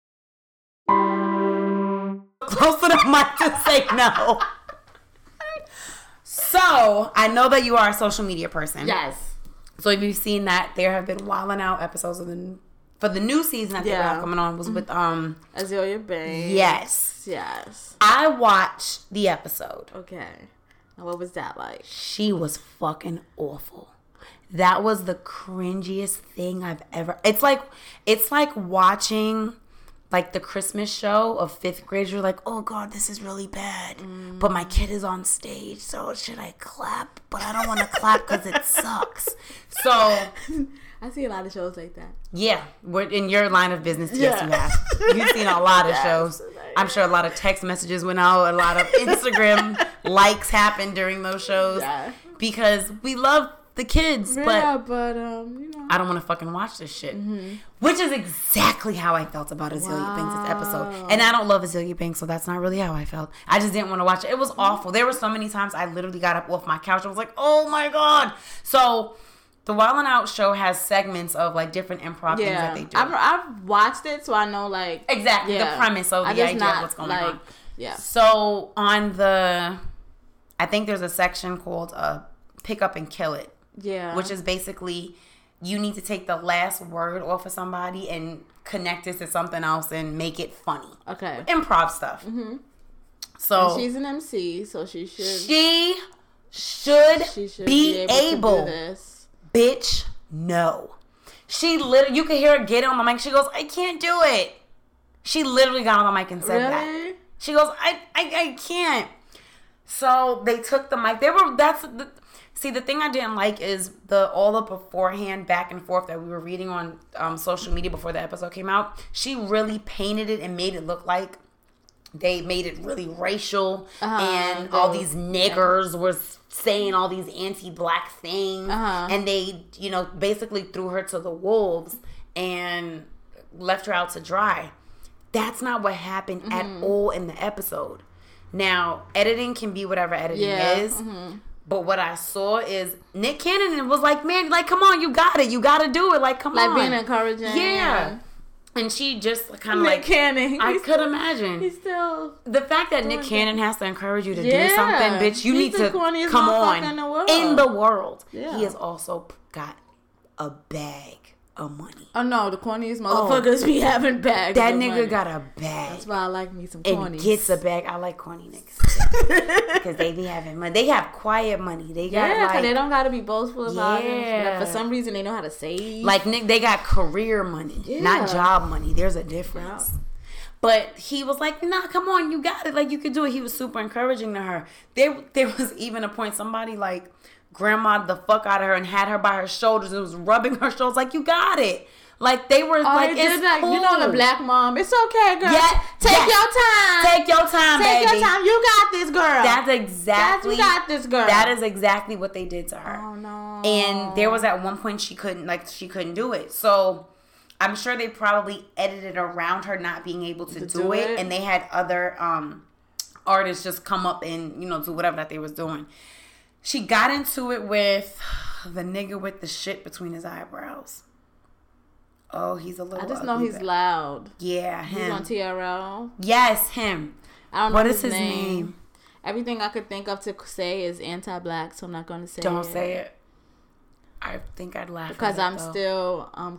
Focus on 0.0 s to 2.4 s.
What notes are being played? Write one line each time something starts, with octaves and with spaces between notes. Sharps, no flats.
G3 E4 F#4 G4 B5 C6